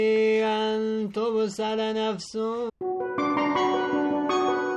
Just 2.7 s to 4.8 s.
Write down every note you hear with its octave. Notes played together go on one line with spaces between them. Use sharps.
F#4
B4
D4 C6 D6
D4 A#5 C6
F#4 B5 C#6
B4
D4
D4
F#4 C#6 D#6
B4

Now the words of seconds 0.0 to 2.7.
أن تبسل نفس